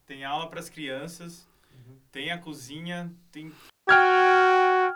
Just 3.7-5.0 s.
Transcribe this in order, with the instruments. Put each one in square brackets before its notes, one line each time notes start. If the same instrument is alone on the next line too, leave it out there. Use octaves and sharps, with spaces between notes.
[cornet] F#4 [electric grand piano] G5 F6 G#6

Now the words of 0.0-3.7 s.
Tem aula pras crianças, Uhum. tem a cozinha, tem